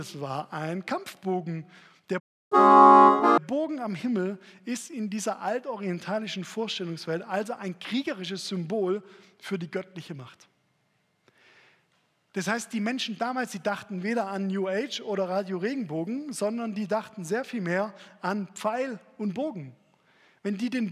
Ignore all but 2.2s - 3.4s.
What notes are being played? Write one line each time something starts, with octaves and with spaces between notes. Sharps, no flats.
G#3 C#4 F#4 G#4
A#3 D4 F4 G#4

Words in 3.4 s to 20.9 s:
Bogen am Himmel ist in dieser altorientalischen Vorstellungswelt also ein kriegerisches Symbol für die göttliche Macht. Das heißt, die Menschen damals, die dachten weder an New Age oder Radio Regenbogen, sondern die dachten sehr viel mehr an Pfeil und Bogen. Wenn die den